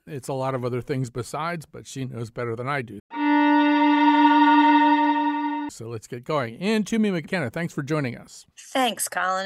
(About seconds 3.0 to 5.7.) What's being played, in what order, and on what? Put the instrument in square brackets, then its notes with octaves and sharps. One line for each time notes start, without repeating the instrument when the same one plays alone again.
[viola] D4 A#5